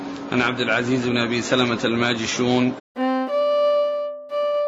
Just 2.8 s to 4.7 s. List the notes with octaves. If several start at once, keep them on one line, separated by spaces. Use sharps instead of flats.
C4
D5
D5